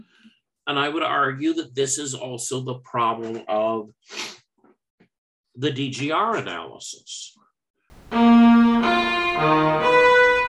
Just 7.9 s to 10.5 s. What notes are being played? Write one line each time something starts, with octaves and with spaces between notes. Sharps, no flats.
A#3
F4
D#3
B4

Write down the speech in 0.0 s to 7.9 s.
And I would argue that this is also the problem of the DGR analysis